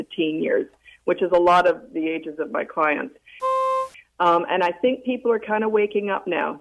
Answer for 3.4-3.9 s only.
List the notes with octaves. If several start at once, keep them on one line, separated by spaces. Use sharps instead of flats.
C5